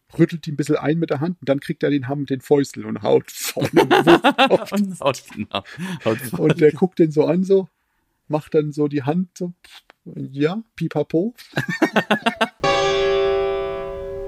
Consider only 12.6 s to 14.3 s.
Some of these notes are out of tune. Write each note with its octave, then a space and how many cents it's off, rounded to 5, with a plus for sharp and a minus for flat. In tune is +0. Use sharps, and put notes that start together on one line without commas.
E3 +20 G4 +0 C#5 +0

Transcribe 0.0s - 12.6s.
rüttelt die ein bisschen ein mit der Hand und dann kriegt er den Hamm mit den Fäustel und haut vorne auf. Und haut, genau. Haut Und der guckt den so an, so, macht dann so die Hand so, ja, pipapo.